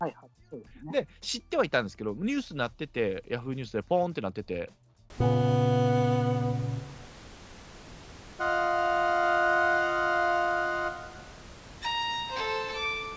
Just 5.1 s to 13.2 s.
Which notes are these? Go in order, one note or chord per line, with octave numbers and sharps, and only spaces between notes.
A#2 C#3 B3
F4 D#5 F5 F#5
A#5
A4 C5
D6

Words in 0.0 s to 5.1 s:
はいはい、そうですよね。で、知ってはいたんですけど、ニュースになってて、ヤフーニュースでポーンってなってて、